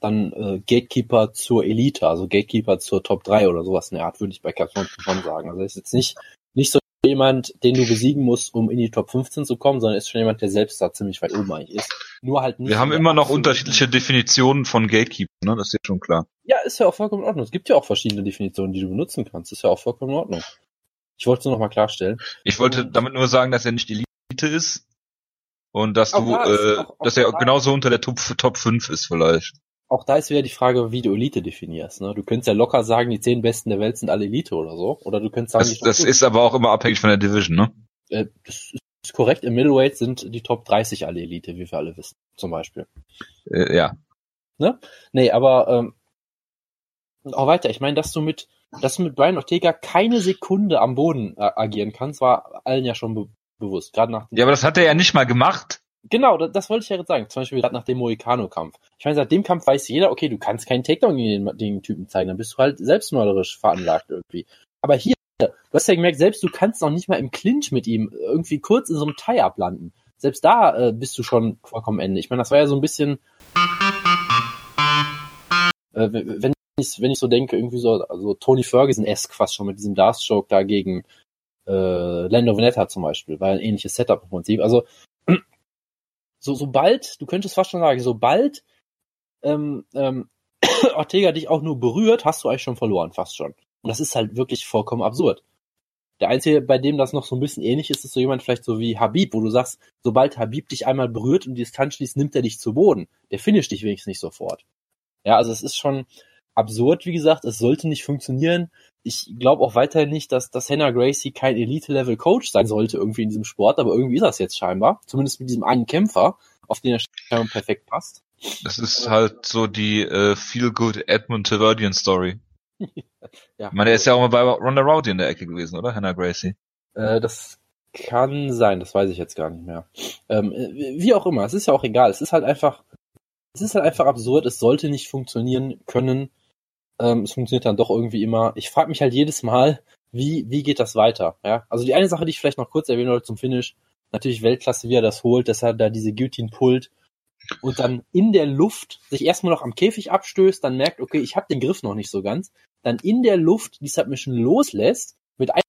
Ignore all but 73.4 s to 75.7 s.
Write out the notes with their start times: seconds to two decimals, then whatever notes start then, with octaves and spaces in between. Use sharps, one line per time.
73.56 F3
73.81 G3
74.05 F3
74.30 A#2
74.78 D3
75.51 F3